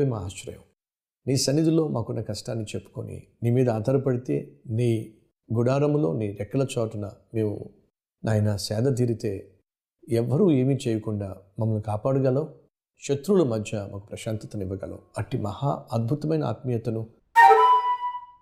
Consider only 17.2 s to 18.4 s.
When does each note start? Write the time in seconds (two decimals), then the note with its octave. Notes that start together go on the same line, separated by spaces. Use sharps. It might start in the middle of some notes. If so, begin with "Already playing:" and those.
17.36 A#5
17.43 G5
17.49 A4
17.56 B5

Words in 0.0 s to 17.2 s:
మా ఆశ్రయం. నీ సన్నిధిలో మాకున్న కష్టాన్ని చెప్పుకొని నీ మీద ఆధారపడితే నీ గుడారములో నీ రెక్కల చోటున మేము నాయన సేద తీరితే ఎవ్వరూ ఏమీ చేయకుండా మమ్మల్ని కాపాడగలవు. శత్రువుల మధ్య మాకు ప్రశాంతతనివ్వగలవు. అట్టి మహా అద్భుతమైన ఆత్మీయతను